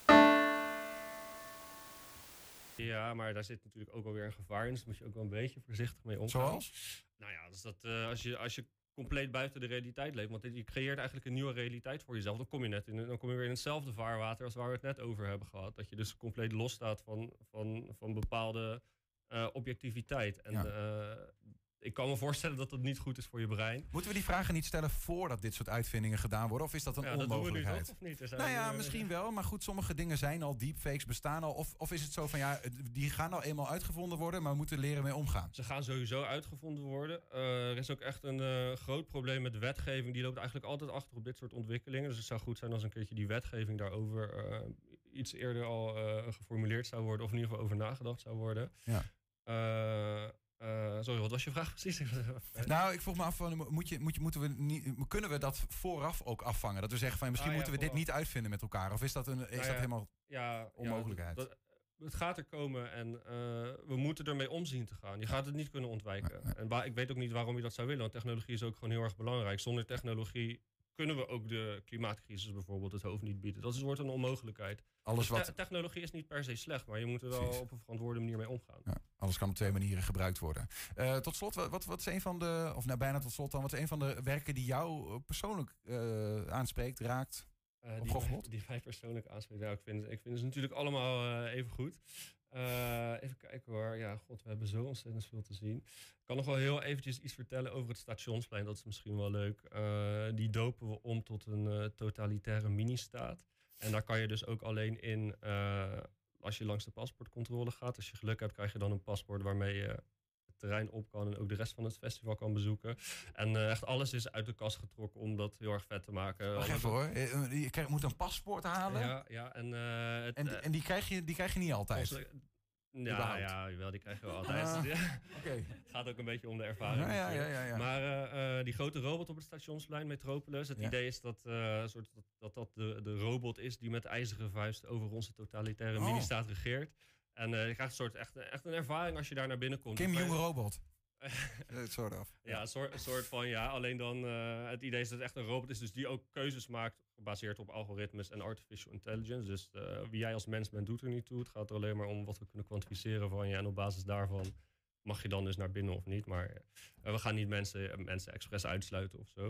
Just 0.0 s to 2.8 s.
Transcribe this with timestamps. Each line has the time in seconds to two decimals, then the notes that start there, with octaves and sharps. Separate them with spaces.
0.09 A3 D4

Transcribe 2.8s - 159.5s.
Ja, maar daar zit natuurlijk ook alweer een gevaar in. Dus daar moet je ook wel een beetje voorzichtig mee omgaan. Zoals? Nou ja, dus dat, eh, als, je, als je compleet buiten de realiteit leeft. Want je creëert eigenlijk een nieuwe realiteit voor jezelf. Dan kom je, net in, dan kom je weer in hetzelfde vaarwater als waar we het net over hebben gehad. Dat je dus compleet losstaat van, van, van bepaalde eh, objectiviteit. En Ja. eh, ik kan me voorstellen dat dat niet goed is voor je brein. Moeten we die vragen niet stellen voordat dit soort uitvindingen gedaan worden? Of is dat een Ja, dat doen we nu onmogelijkheid? toch, of niet? Nou ja, eh, misschien wel. Maar goed, sommige dingen zijn al, deepfakes bestaan al. Of, of is het zo van, ja, die gaan al eenmaal uitgevonden worden... maar we moeten leren mee omgaan? Ze gaan sowieso uitgevonden worden. Eh, er is ook echt een eh, groot probleem met wetgeving. Die loopt eigenlijk altijd achter op dit soort ontwikkelingen. Dus het zou goed zijn als een keertje die wetgeving daarover iets eerder al geformuleerd zou worden. Of in ieder geval over nagedacht zou worden. Ja. Eh, eh, sorry, wat was je vraag precies? Nou, ik vroeg me af, van, moet je, moet je, moeten we niet, kunnen we dat vooraf ook afvangen? Dat we zeggen van, misschien Ah, ja, moeten we dit niet uitvinden met elkaar. Of is dat, een, is Nou dat ja, helemaal ja, onmogelijkheid? Dat- het gaat er komen en eh, we moeten ermee omzien te gaan. Je gaat het niet kunnen ontwijken. En waar, ik weet ook niet waarom je dat zou willen, want technologie is ook gewoon heel erg belangrijk. Zonder technologie kunnen we ook de klimaatcrisis bijvoorbeeld het hoofd niet bieden. Dat is, wordt een onmogelijkheid. Alles Dus wat- te- technologie is niet per se slecht, maar je moet er wel Precies. op een verantwoorde manier mee omgaan. Ja, alles kan op twee manieren gebruikt worden. Eh, tot slot, wat, wat, is een van de, of nou bijna tot slot dan, wat is een van de werken die jou eh, persoonlijk eh, aanspreekt, raakt? Die, Gochbot? die wij persoonlijk aanspreken. Nou, ik, vind, ik vind ze natuurlijk allemaal even goed. Eh, even kijken hoor. Ja, god, we hebben zo ontzettend veel te zien. Ik kan nog wel heel eventjes iets vertellen over het stationsplein. Dat is misschien wel leuk. Eh, die dopen we om tot een eh, totalitaire mini-staat. En daar kan je dus ook alleen in... als je langs de paspoortcontrole gaat. Als je geluk hebt, krijg je dan een paspoort waarmee je terrein op kan en ook de rest van het festival kan bezoeken. En eh, echt alles is uit de kast getrokken om dat heel erg vet te maken. Wacht even hoor, Eh, je krijgt- moet een paspoort halen. ja, ja, en, eh, het, En, eh, en die, krijg je, die krijg je niet altijd. onze- ja, ja, jawel, die krijgen we altijd. Ah, Ja. Oké. Het gaat ook een beetje om de ervaring. Ja, ja, ja. Maar eh, eh, die grote robot op het stationsplein, Metropolis. Het idee is dat, eh, soort, dat, dat dat de, de robot is die met ijzeren vuist over onze totalitaire Oh. mini-staat regeert. En eh, je krijgt een soort, echt, echt een ervaring als je daar naar binnen komt. Kim je- Robot. Soort of. Ja, een soort, soort van ja. Alleen dan eh, het idee is dat het echt een robot is, dus die ook keuzes maakt gebaseerd op algoritmes en artificial intelligence. Dus eh, wie jij als mens bent, doet er niet toe. Het gaat er alleen maar om wat we kunnen kwantificeren van je. En op basis daarvan mag je dan dus naar binnen of niet. Maar eh, we gaan niet mensen, mensen expres uitsluiten of zo.